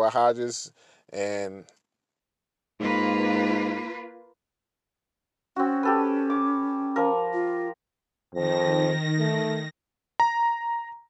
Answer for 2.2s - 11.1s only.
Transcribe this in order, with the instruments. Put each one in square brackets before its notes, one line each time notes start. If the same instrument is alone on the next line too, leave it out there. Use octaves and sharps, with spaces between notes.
[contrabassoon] G#2 [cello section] A#3 F4 B4
[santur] C4 F#4 [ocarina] C#4
[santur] G4 A4 B4
D6
F3 A#4
[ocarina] F4
[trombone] F2 [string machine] D#3 A#6
[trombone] A3
[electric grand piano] A#5